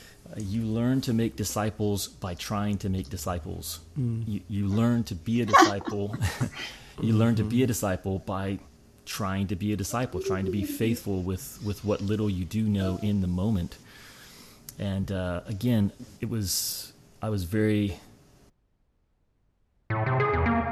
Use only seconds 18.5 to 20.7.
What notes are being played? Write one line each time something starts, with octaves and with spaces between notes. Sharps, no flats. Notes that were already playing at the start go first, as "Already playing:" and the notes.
A2
C3
G#4
E2
A#3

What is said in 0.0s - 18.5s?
you learn to make disciples by trying to make disciples. Mm. You, you learn to be a disciple. you learn to be a disciple by trying to be a disciple, trying to be faithful with, with what little you do know in the moment. And uh, again, it was I was very